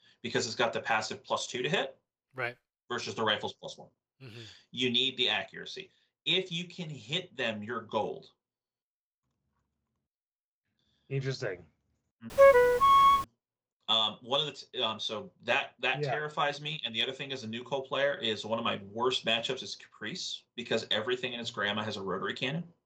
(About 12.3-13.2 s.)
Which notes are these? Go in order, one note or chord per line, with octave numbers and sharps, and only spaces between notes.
C#5
B4
C#6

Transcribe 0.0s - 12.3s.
because it's got the passive plus two to hit right. versus the rifle's plus one. hmm You need the accuracy. If you can hit them, you're gold. Interesting.